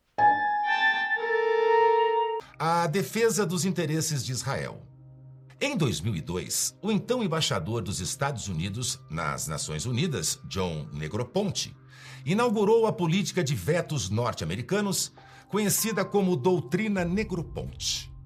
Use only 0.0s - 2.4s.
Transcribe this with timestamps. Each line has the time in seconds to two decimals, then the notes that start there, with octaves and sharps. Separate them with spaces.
0.18 G#5 A6
0.65 G5 A5
1.17 A4 A#4
1.66 A#5